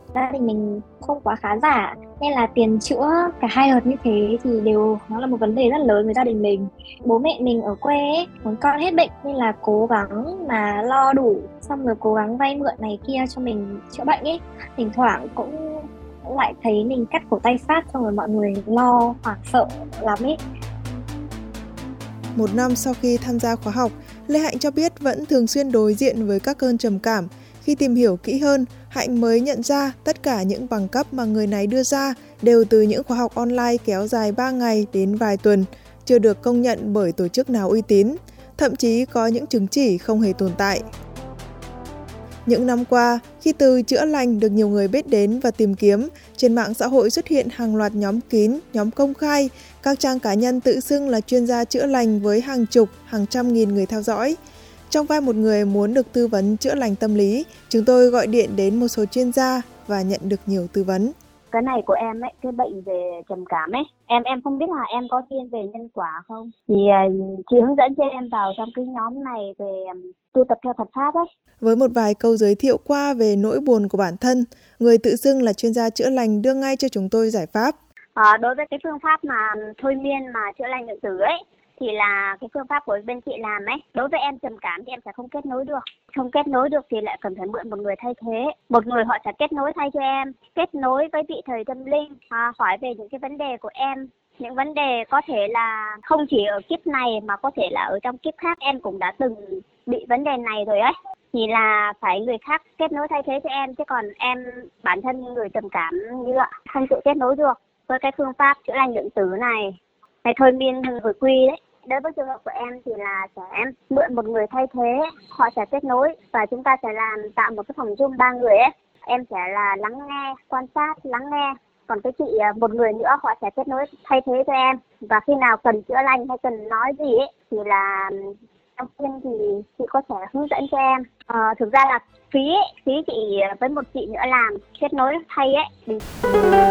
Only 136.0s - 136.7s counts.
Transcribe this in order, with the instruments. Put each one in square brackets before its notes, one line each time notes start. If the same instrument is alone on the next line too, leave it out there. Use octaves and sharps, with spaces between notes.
[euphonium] G3 [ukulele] B4
[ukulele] G#4
F#4
G4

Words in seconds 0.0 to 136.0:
Gia đình mình không quá khá giả nên là tiền chữa cả hai đợt như thế thì đều nó là một vấn đề rất lớn với gia đình mình. Bố mẹ mình ở quê ấy, muốn con hết bệnh nên là cố gắng mà lo đủ xong rồi cố gắng vay mượn này kia cho mình chữa bệnh ấy. Thỉnh thoảng cũng lại thấy mình cắt cổ tay phát xong rồi mọi người lo hoảng sợ lắm ấy. Một năm sau khi tham gia khóa học, Lê Hạnh cho biết vẫn thường xuyên đối diện với các cơn trầm cảm, khi tìm hiểu kỹ hơn, Hạnh mới nhận ra tất cả những bằng cấp mà người này đưa ra đều từ những khóa học online kéo dài 3 ngày đến vài tuần, chưa được công nhận bởi tổ chức nào uy tín, thậm chí có những chứng chỉ không hề tồn tại. Những năm qua, khi từ chữa lành được nhiều người biết đến và tìm kiếm, trên mạng xã hội xuất hiện hàng loạt nhóm kín, nhóm công khai, các trang cá nhân tự xưng là chuyên gia chữa lành với hàng chục, hàng trăm nghìn người theo dõi– trong vai một người muốn được tư vấn chữa lành tâm lý, chúng tôi gọi điện đến một số chuyên gia và nhận được nhiều tư vấn. Cái này của em ấy, cái bệnh về trầm cảm ấy, em em không biết là em có tin về nhân quả không? Thì uh, chị hướng dẫn cho em vào trong cái nhóm này về tu tập theo Phật pháp ấy. Với một vài câu giới thiệu qua về nỗi buồn của bản thân, người tự xưng là chuyên gia chữa lành đưa ngay cho chúng tôi giải pháp. À, đối với cái phương pháp mà thôi miên mà chữa lành điện tử ấy thì là cái phương pháp của bên chị làm ấy đối với em trầm cảm thì em sẽ không kết nối được. Không kết nối được thì lại cần phải mượn một người thay thế. Một người họ sẽ kết nối thay cho em kết nối với vị thầy tâm linh à, hỏi về những cái vấn đề của em. Những vấn đề có thể là không chỉ ở kiếp này mà có thể là ở trong kiếp khác. Em cũng đã từng bị vấn đề này rồi ấy. Thì là phải người khác kết nối thay thế cho em chứ còn em bản thân người trầm cảm như ạ không tự kết nối được với cái phương pháp chữa lành lượng tử này này thôi miên hồi quy đấy. Đối với trường hợp của em thì là sẽ mượn một người thay thế họ sẽ kết nối và chúng ta sẽ làm tạo một cái phòng zoom ba người ấy. Em sẽ là lắng nghe quan sát lắng nghe. Còn cái chị à, một người nữa họ sẽ kết nối thay thế cho em. Và khi nào cần chữa lành hay cần nói gì ấy thì là ừ, trong phiên thì chị có thể hướng dẫn cho em. À, thực ra là phí ấy, phí chị à, với một chị nữa làm kết nối thay ấy bình